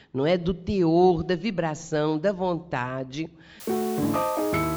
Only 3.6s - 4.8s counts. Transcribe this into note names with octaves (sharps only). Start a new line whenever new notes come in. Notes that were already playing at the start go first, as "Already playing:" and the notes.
A3 F#4
A1 D3
C5 D#5 A5 D6 D#6
D#4 G#4
D#2 E4 E6 C#7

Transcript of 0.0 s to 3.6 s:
não é do teor, da vibração, da vontade.